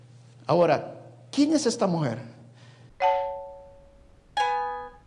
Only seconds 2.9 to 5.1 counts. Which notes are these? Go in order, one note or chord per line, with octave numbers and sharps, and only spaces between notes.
C#5 F#5 A5
B3 G#5